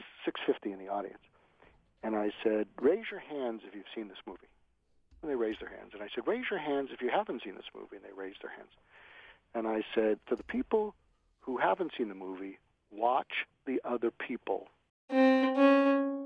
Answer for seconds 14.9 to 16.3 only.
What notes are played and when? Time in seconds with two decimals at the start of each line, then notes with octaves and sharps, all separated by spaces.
15.12 C4
15.56 C#4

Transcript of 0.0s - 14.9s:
650 in the audience. And I said, raise your hands if you've seen this movie. And they raised their hands. And I said, raise your hands if you haven't seen this movie. And they raised their hands. And I said, for the people who haven't seen the movie, watch the other people